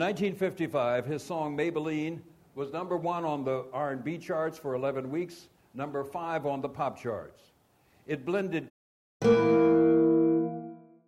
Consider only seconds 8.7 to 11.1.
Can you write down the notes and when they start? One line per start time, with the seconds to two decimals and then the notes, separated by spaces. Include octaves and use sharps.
9.22 E3 A#3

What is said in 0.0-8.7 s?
1955, his song Maybellene was number one on the R&B charts for 11 weeks, number five on the pop charts. It blended